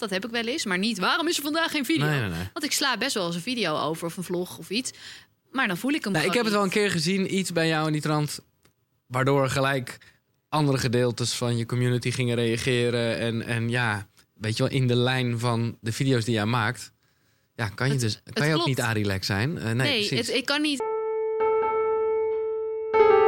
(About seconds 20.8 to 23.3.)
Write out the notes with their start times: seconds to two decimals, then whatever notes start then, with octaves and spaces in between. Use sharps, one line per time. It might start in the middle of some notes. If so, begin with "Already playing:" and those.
Already playing: A4
21.40 A4
21.62 A4
22.94 A4
22.99 G#4
23.10 G4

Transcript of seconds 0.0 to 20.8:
Dat heb ik wel eens. Maar niet, waarom is er vandaag geen video? Nee. Want ik sla best wel eens een video over of een vlog of iets. Maar dan voel ik hem Nou, ik heb het wel een keer gezien, iets bij jou in die trant... waardoor gelijk andere gedeeltes van je community gingen reageren. En, en ja, weet je wel, in de lijn van de video's die jij maakt... Ja, kan je, Het- dus, kan je ook niet Arilex zijn? Eh, nee, Nee, het, ik kan niet.